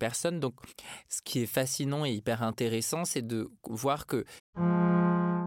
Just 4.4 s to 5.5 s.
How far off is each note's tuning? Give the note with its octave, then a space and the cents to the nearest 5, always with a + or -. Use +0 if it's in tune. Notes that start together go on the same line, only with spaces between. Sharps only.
F3 +0 G#3 +0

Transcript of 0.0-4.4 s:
personnes. Donc, ce qui est fascinant et hyper intéressant, c'est de voir que